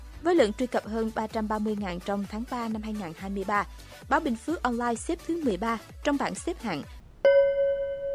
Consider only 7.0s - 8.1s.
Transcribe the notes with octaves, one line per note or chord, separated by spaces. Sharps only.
C#5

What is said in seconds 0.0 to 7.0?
Với lượng truy cập hơn 330.000 trong tháng 3 năm 2023, Báo Bình Phước Online xếp thứ 13 trong bảng xếp hạng